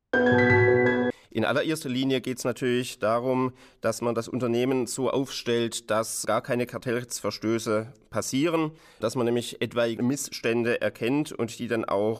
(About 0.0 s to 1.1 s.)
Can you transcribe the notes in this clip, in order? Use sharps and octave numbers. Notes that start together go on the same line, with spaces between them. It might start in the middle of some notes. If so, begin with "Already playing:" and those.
B3 G6
G#6
B2
B6
B2 B6
B3
B3 G#6